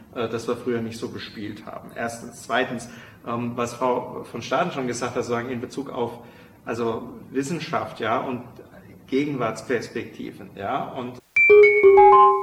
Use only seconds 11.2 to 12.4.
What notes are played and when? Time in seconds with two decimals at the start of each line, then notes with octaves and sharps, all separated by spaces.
11.36 D7
11.50 G#4
11.63 C#7
11.83 G4
11.97 G#5
12.12 C6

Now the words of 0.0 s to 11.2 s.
äh, das wir früher nicht so bespielt haben. Erstens. Zweitens, was Frau von Staden schon gesagt hat, sagen in Bezug auf also Wissenschaft, ja, und Gegenwartsperspektiven, ja, und